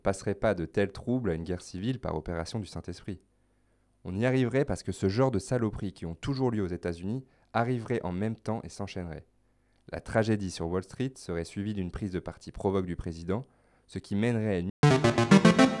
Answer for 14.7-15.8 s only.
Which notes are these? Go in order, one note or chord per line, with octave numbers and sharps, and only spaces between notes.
D3
C3
A#2
A#2
D#3 G3
F3 A3
A3 C4